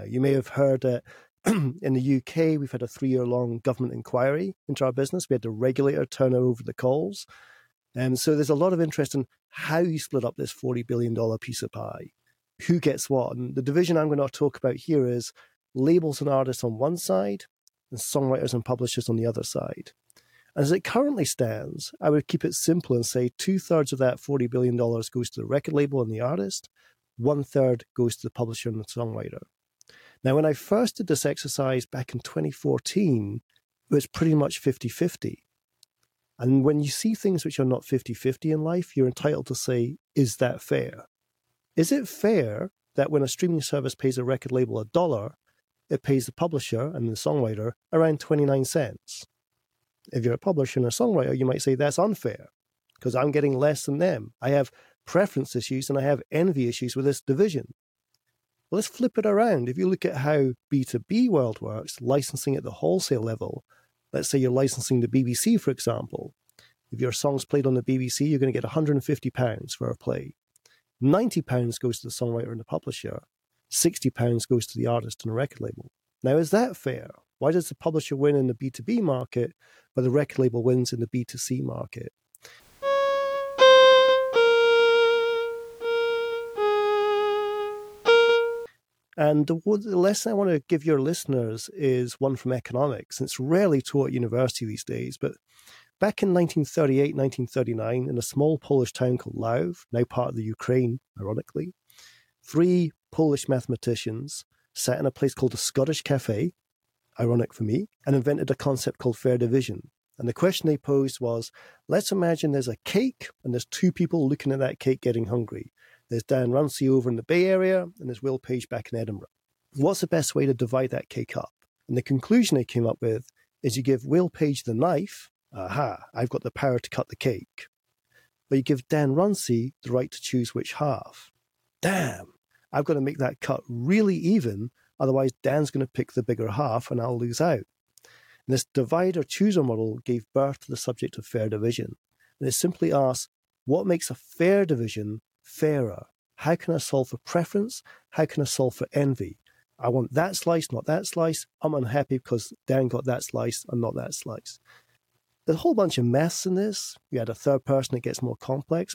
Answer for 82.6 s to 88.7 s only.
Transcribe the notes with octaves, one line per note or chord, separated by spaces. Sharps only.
C#5
C5
A#4
A#4
G#4
A#4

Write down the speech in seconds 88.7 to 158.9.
And the, the lesson I want to give your listeners is one from economics. It's rarely taught at university these days, but back in 1938, 1939, in a small Polish town called Lwów, now part of the Ukraine, ironically, three Polish mathematicians sat in a place called the Scottish Cafe ironic for me, and invented a concept called fair division. And the question they posed was let's imagine there's a cake and there's two people looking at that cake getting hungry. There's Dan Runcie over in the Bay Area and there's Will Page back in Edinburgh. What's the best way to divide that cake up? And the conclusion they came up with is you give Will Page the knife. Aha, I've got the power to cut the cake. But you give Dan Runcie the right to choose which half. Damn, I've got to make that cut really even Otherwise, Dan's going to pick the bigger half and I'll lose out. And this divide or chooser model gave birth to the subject of fair division. And it simply asks, what makes a fair division fairer? How can I solve for preference? How can I solve for envy? I want that slice, not that slice. I'm unhappy because Dan got that slice and not that slice. There's a whole bunch of maths in this. You add a third person, it gets more complex.